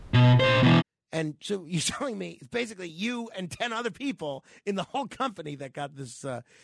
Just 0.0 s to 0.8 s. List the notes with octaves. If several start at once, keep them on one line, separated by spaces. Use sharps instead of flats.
B2
A#2 C5
B2 E3